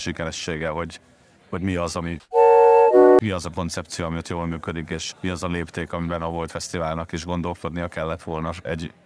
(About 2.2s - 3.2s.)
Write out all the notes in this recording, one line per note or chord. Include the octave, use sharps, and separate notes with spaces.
A#4 C#5 F#5 A5
D4 F#4 B4 D#5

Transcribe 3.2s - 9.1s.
mi az a koncepció, amit jól működik, és mi az a lépték, amiben a Volt Fesztiválnak is gondolkodnia kellett volna egy